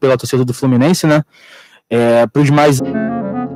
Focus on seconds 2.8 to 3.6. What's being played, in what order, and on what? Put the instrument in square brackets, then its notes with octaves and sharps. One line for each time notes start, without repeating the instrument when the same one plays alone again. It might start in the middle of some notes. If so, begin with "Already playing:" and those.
Already playing: [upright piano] F#1 F2 C#3 F3
[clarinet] A3
A#3
G3
B3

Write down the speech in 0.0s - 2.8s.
pela torcida do Fluminense, né? É, para os mais